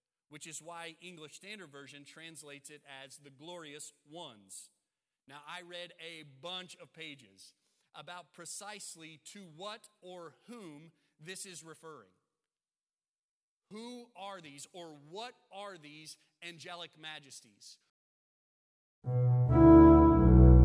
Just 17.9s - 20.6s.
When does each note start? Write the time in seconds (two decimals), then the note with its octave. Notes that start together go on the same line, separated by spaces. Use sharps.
19.05 B2
19.48 D2 E4
20.15 B1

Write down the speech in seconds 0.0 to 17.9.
which is why English Standard Version translates it as the glorious ones. Now, I read a bunch of pages about precisely to what or whom this is referring. Who are these, or what are these angelic majesties?